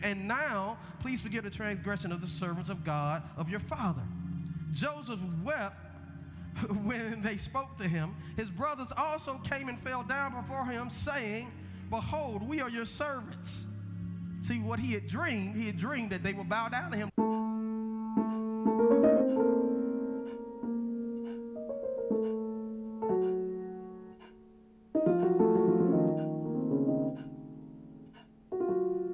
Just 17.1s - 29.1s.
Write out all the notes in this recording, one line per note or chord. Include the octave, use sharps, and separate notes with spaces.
A3 A4
A3 A4
A3 A4
A#3 A#4
C#4 C#5
D#4 D#5
C4 C5
A4
A#3 A#4
A#3 A#4
D#5
C#5
C5
A#4
A3 A4
A4
F#3 F#4
D#4
F3 F4
F#3 F#4
A3 A4
F#3 F#4
F3 F4
F3 F4
C#4
D#3 D#4
A#3
C4
C#3 C#4
D#3 D#4
F#4
F4
F#3 F#4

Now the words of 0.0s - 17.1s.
And now, please forgive the transgression of the servants of God, of your father. Joseph wept when they spoke to him, his brothers also came and fell down before him, saying, Behold, we are your servants. See what he had dreamed, he had dreamed that they would bow down to him,